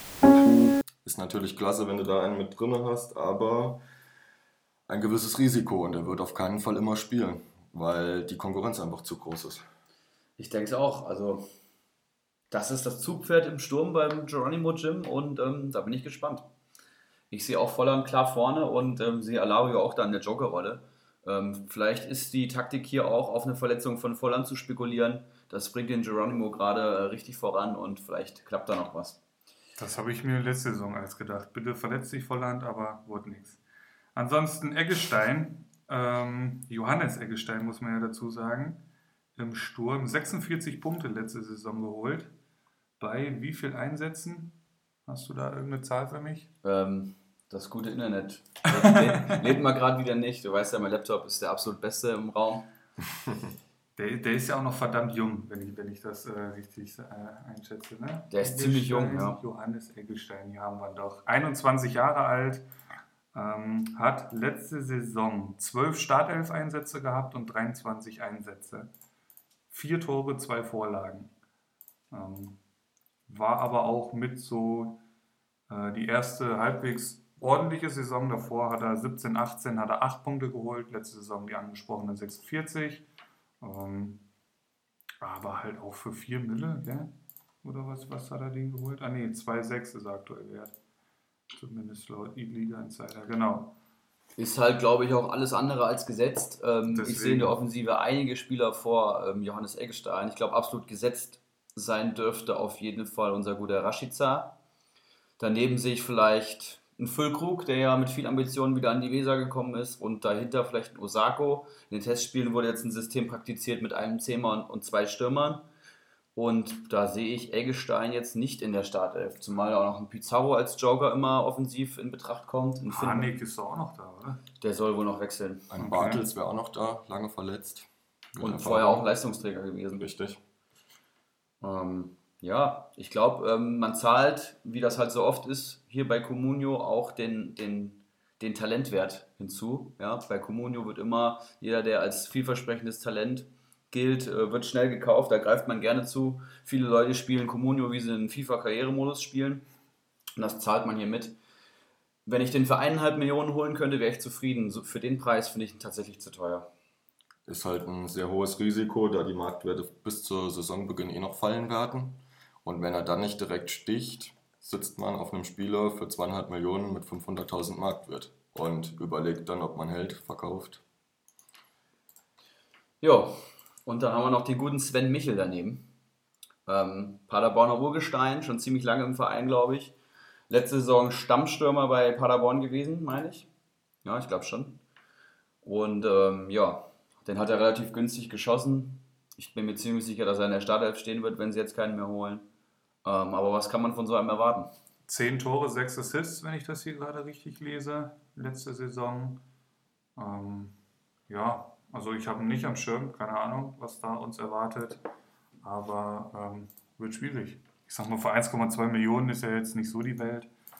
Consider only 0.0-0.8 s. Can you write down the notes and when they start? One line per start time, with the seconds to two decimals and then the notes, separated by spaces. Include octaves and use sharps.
0.23 C3 C#4
0.46 A#2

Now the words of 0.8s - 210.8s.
ist natürlich klasse, wenn du da einen mit drinne hast, aber ein gewisses Risiko und er wird auf keinen Fall immer spielen, weil die Konkurrenz einfach zu groß ist. Ich denke es auch. Also, das ist das Zugpferd im Sturm beim Geronimo Gym und ähm, da bin ich gespannt. Ich sehe auch Volland klar vorne und ähm, sehe Alario auch da in der Jokerrolle. Ähm, vielleicht ist die Taktik hier auch auf eine Verletzung von Volland zu spekulieren. Das bringt den Geronimo gerade äh, richtig voran und vielleicht klappt da noch was. Das habe ich mir letzte Saison als gedacht. Bitte verletzt sich Volland, aber wurde nichts. Ansonsten Eggestein, ähm, Johannes Eggestein muss man ja dazu sagen, im Sturm 46 Punkte letzte Saison geholt. Bei wie viel Einsätzen? Hast du da irgendeine Zahl für mich? Ähm, das gute Internet lädt, lädt, mal gerade wieder nicht. Du weißt ja, mein Laptop ist der absolut beste im Raum. Der, der ist ja auch noch verdammt jung, wenn ich, wenn ich das äh, richtig äh, einschätze. Ne? Der ist ziemlich jung, ja. Johannes Eggelstein, hier haben wir doch. 21 Jahre alt, ähm, hat letzte Saison 12 Startelf-Einsätze gehabt und 23 Einsätze. Vier Tore, zwei Vorlagen. Ähm, war aber auch mit so äh, die erste halbwegs ordentliche Saison. Davor hat er 17, 18, hat er 8 Punkte geholt. Letzte Saison die angesprochenen 46. Ähm, aber halt auch für 4 Mille, gell? Oder was, was hat er den geholt? Ah ne, 2,6 ist er aktuell wert. Zumindest laut E-Liga Insider, genau. Ist halt, glaube ich, auch alles andere als gesetzt. Ähm, ich sehe in der Offensive einige Spieler vor ähm, Johannes Eggestein. Ich glaube, absolut gesetzt sein dürfte auf jeden Fall unser guter Rashica. Daneben sehe ich vielleicht einen Füllkrug, der ja mit viel Ambitionen wieder an die Weser gekommen ist und dahinter vielleicht ein Osako. In den Testspielen wurde jetzt ein System praktiziert mit einem Zehmer und zwei Stürmern. Und da sehe ich Eggestein jetzt nicht in der Startelf, zumal auch noch ein Pizarro als Joker immer offensiv in Betracht kommt. Hanik ist doch auch noch da, oder? Der soll wohl noch wechseln. Ein okay. Bartels wäre auch noch da, lange verletzt. Und vorher auch Leistungsträger gewesen. Richtig. Ähm, ja, ich glaube, ähm, man zahlt, wie das halt so oft ist, hier bei Comunio auch den, den, den Talentwert hinzu. Ja, bei Comunio wird immer jeder, der als vielversprechendes Talent gilt, äh, wird schnell gekauft, da greift man gerne zu. Viele Leute spielen Comunio, wie sie in FIFA-Karrieremodus spielen. Und das zahlt man hier mit. Wenn ich den für eineinhalb Millionen holen könnte, wäre ich zufrieden. für den Preis finde ich ihn tatsächlich zu teuer. Ist halt ein sehr hohes Risiko, da die Marktwerte bis zur Saisonbeginn eh noch fallen werden. Und wenn er dann nicht direkt sticht, sitzt man auf einem Spieler für zweieinhalb Millionen mit 500.000 Marktwert und überlegt dann, ob man hält, verkauft. Ja, und dann haben wir noch den guten Sven Michel daneben. Ähm, Paderborner Urgestein, schon ziemlich lange im Verein, glaube ich. Letzte Saison Stammstürmer bei Paderborn gewesen, meine ich. Ja, ich glaube schon. Und ähm, ja, den hat er relativ günstig geschossen. Ich bin mir ziemlich sicher, dass er in der Startelf stehen wird, wenn sie jetzt keinen mehr holen. Ähm, aber was kann man von so einem erwarten? Zehn Tore, sechs Assists, wenn ich das hier gerade richtig lese. Letzte Saison. Ähm, ja, also ich habe ihn nicht am Schirm, keine Ahnung, was da uns erwartet. Aber ähm, wird schwierig. Ich sag mal, für 1,2 Millionen ist ja jetzt nicht so die Welt.